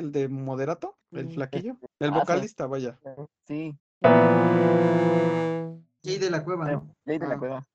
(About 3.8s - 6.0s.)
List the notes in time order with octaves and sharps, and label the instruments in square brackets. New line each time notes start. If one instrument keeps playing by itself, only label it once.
[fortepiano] A#2 B3 E5 [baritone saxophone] E3 [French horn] F3